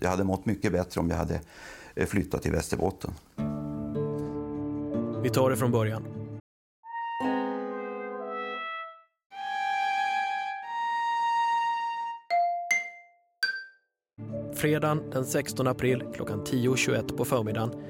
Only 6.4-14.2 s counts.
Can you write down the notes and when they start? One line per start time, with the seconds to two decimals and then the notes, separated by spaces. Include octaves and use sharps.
6.85 A#5
7.20 G#3 B3 C4
7.69 C5
8.20 E5
9.35 G5 G#5
10.67 A#5
12.31 F5
12.71 C7
13.43 G6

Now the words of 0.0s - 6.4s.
Jag hade mått mycket bättre om jag hade eh, flyttat till Västerbotten. Vi tar det från början.